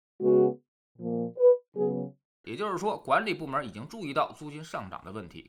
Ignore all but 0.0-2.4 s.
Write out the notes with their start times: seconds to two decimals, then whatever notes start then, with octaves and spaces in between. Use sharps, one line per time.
0.21 C#3 G#3 B3 F#4
0.98 A#2 F3 A#3
1.38 B4
1.76 C#3 F#3 B3 G#4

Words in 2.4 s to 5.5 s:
也就是说，管理部门已经注意到租金上涨的问题。